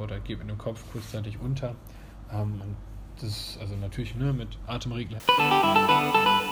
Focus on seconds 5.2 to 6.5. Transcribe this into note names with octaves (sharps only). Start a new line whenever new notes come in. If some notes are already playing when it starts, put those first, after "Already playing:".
B4
D3 B3 A4
G4
G2 E4
A4
D3 B3 B4
G2 A4
B4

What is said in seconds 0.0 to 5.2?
oder geht mit dem Kopf kurzzeitig unter. Ähm, das ist also natürlich ne, mit Atemregler